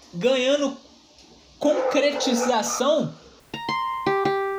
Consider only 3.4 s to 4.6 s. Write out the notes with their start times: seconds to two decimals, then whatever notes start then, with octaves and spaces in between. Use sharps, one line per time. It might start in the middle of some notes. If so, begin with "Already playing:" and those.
3.54 A#5
3.69 C6
4.06 G4
4.25 G4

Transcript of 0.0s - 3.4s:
ganhando concretização